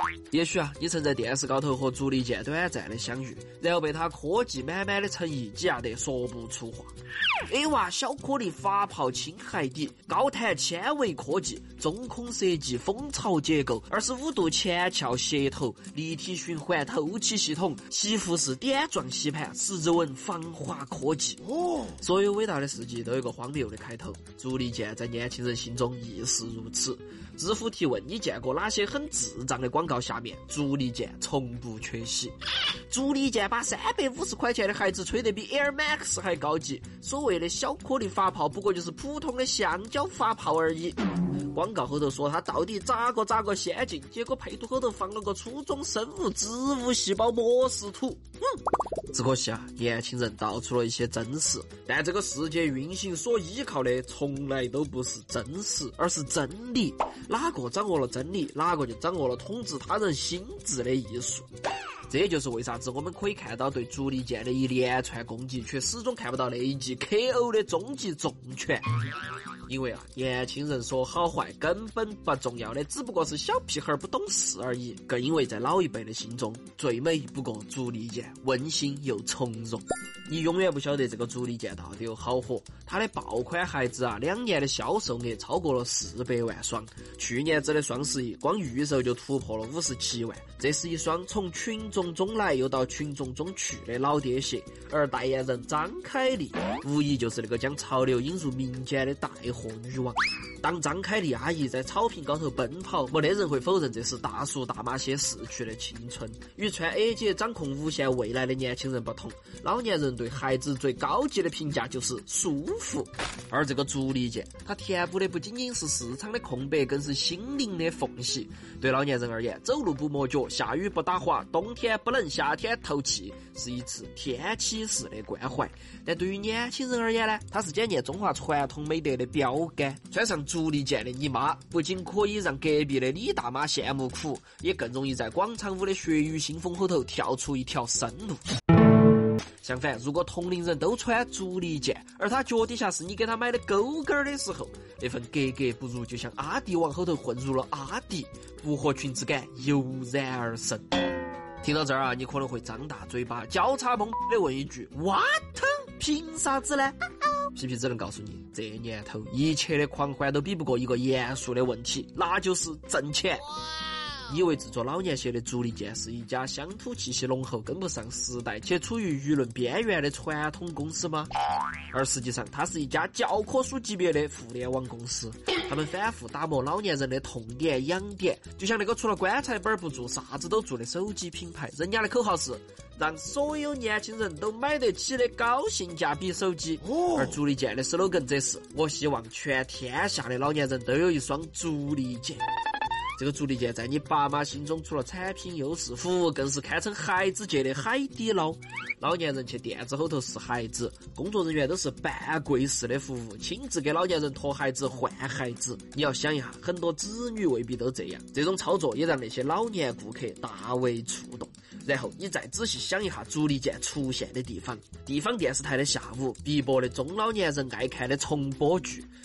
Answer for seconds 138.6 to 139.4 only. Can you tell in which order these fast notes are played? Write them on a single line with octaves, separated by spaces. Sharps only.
E3 A2 A3 D3